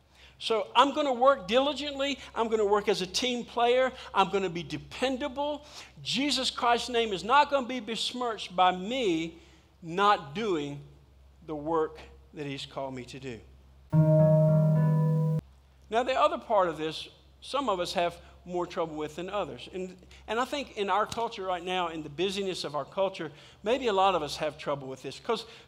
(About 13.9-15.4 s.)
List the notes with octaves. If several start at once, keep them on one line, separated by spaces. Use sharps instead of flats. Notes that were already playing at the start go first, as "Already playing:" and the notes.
D#3
F#3
G3
B3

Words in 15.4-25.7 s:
Now, the other part of this, some of us have more trouble with than others. And, and I think in our culture right now, in the busyness of our culture, maybe a lot of us have trouble with this. Because